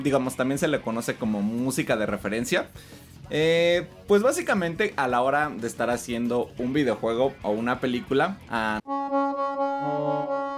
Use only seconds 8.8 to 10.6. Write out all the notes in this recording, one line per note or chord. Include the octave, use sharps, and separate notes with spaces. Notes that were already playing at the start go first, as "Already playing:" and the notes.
C#4
C#4
C#4
C#4
D3
C#4
C#4